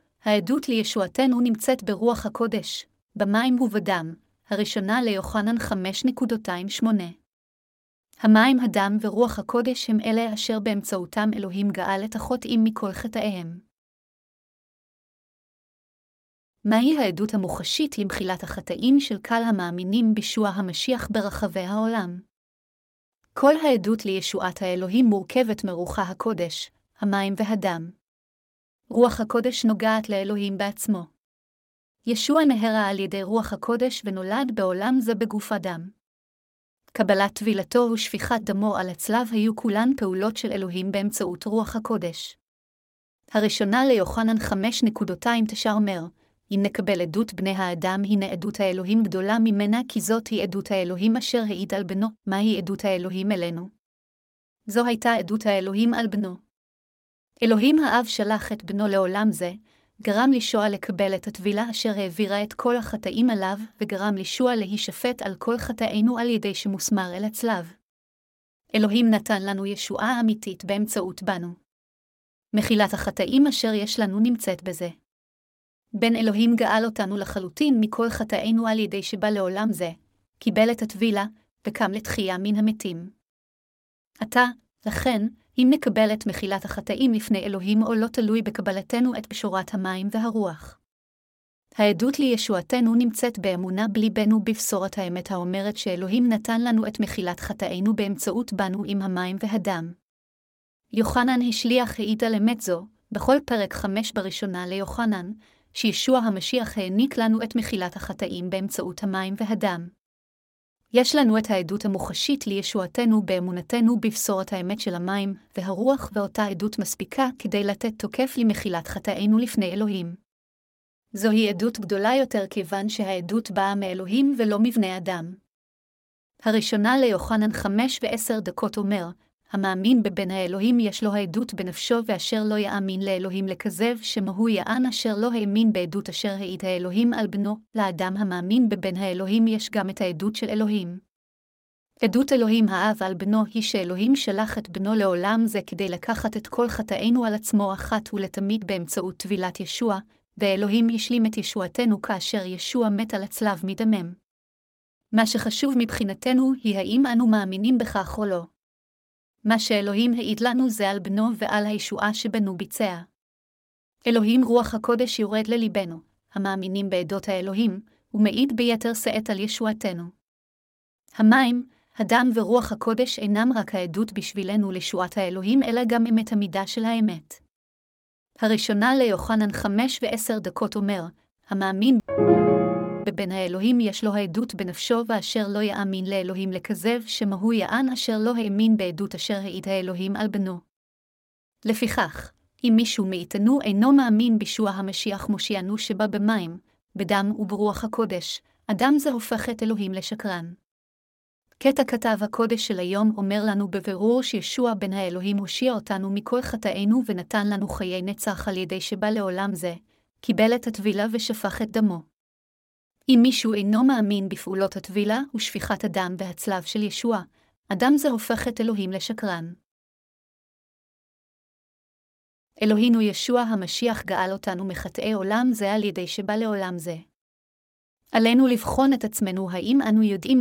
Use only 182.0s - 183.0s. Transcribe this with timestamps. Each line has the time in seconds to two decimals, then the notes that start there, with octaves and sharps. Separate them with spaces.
182.08 C#5
182.18 A#2 F3 G#3 G#4
182.27 F4
182.37 G#4
182.47 C#5